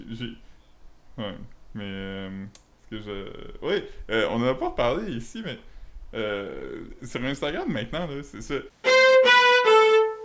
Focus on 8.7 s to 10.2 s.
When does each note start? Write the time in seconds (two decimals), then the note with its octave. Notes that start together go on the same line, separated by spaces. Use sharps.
8.86 C5
9.25 B4
9.65 A4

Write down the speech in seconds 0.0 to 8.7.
j'ai ouais mais euh, parce que je oui euh, on en a pas parlé ici mais euh, sur Instagram maintenant là c'est ça